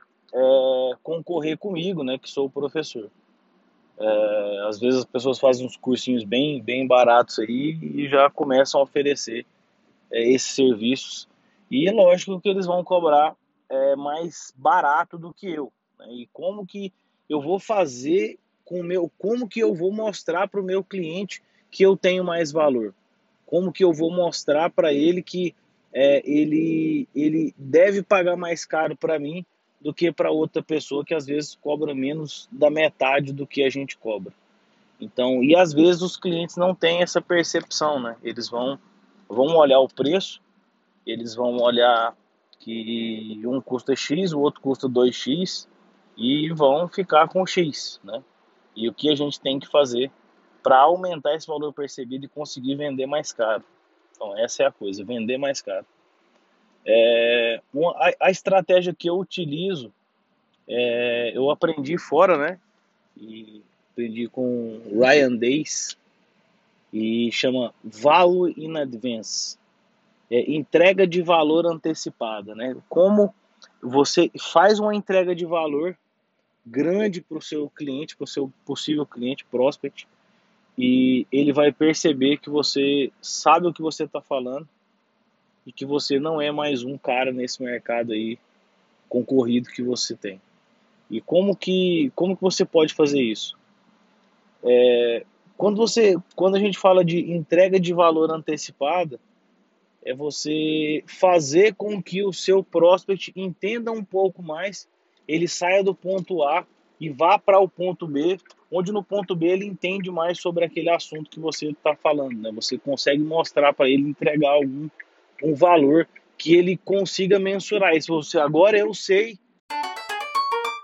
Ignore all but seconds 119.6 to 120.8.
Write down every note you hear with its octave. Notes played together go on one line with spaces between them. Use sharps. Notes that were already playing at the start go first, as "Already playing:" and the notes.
D4
F#4
E5
G#4
D5
C#6
A#4
D6